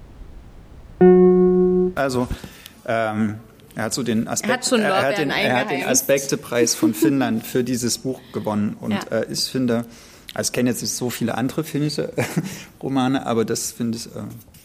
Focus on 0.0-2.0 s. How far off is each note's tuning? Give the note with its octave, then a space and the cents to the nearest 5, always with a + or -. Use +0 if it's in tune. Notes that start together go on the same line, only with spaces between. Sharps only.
F#3 -20 F#4 -30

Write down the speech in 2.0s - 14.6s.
Also, ähm, er hat so den Aspekt, er hat, schon er hat den, er hat den Aspektepreis von Finnland für dieses Buch gewonnen. Und ja. äh, ich finde, also ich kenne jetzt nicht so viele andere finnische Romane, aber das finde ich, äh,